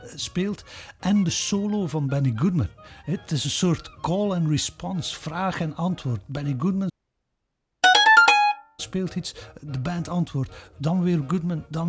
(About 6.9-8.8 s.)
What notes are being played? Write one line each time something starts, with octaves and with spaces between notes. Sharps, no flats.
F#5
G#5
A5
F6
G#5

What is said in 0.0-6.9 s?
speelt en de solo van Benny Goodman. Het is een soort call and response, vraag en antwoord. Benny Goodman